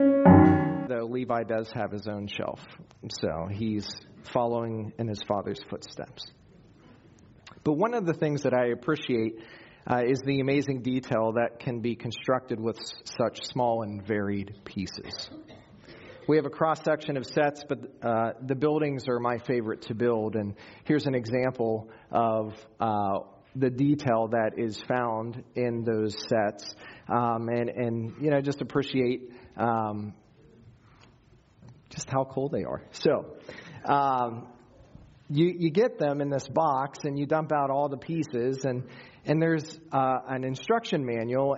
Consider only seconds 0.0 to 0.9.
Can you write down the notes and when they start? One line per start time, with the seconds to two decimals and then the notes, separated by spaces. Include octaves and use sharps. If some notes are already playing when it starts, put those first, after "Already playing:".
Already playing: C#4
0.26 F#2 D#3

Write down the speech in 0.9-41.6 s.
though, Levi does have his own shelf. So he's following in his father's footsteps. But one of the things that I appreciate uh, is the amazing detail that can be constructed with such small and varied pieces. We have a cross section of sets, but uh, the buildings are my favorite to build. And here's an example of uh, the detail that is found in those sets. Um, and, and, you know, just appreciate um, just how cool they are. So, um, you, you get them in this box and you dump out all the pieces and, and there's uh, an instruction manual